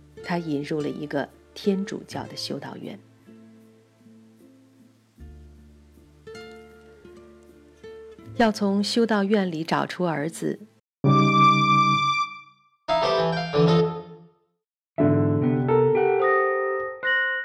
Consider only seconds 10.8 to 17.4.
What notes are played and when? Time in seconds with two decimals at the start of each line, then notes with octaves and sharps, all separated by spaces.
11.04 C#3 G3 D#4 D6
12.88 D#4 E4 F5
13.02 G3 A3 B3 G4 C5
13.18 E3
13.32 F5 G5
13.53 D3 E3
13.66 F2 F4 A4 D#5
14.98 G#2 B2 D3 E3 E5
15.42 C3 B3
15.68 A4 A#4
15.95 G4 F#5
16.20 C5 D#6 A#6
17.03 C5 F#6 A#6 F#7